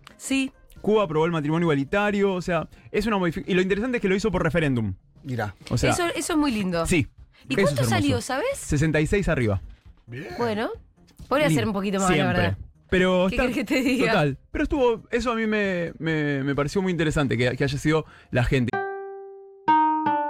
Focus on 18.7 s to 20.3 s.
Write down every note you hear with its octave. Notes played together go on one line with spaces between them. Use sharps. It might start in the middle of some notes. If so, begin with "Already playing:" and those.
G4
D#4
D4